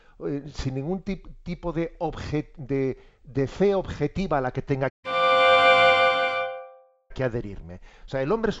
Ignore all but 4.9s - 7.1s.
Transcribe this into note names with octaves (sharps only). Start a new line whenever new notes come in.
C5 F5 G5 D6 F#6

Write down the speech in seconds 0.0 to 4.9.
eh, sin ningún tipo de, de, de fe objetiva a la que tenga